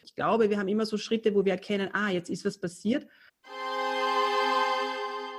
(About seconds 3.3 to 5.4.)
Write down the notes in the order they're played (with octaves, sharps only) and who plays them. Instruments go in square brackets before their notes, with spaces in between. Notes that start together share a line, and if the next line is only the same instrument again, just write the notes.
[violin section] C4 G#4 A5 C6 G6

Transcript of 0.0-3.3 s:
Ich glaube, wir haben immer so Schritte, wo wir erkennen, ah, jetzt ist was passiert.